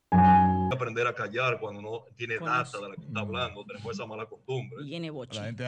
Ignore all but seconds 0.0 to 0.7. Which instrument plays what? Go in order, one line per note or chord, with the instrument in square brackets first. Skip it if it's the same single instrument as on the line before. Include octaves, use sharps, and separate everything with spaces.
[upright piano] F#2 G#5